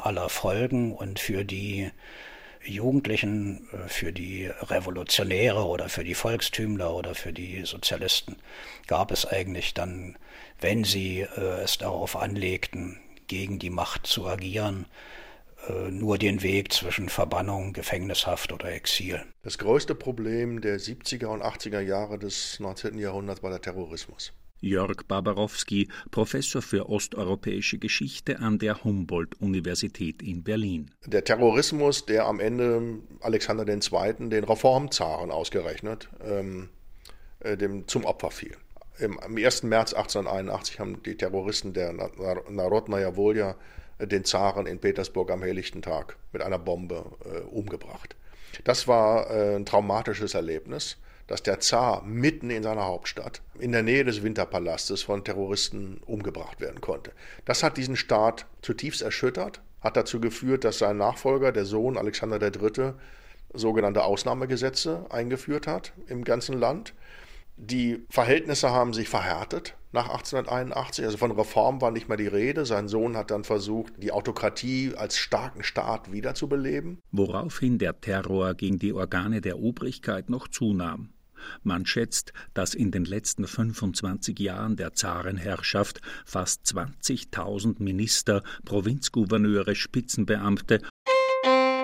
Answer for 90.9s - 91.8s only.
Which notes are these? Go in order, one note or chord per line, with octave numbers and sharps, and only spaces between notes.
C5
C4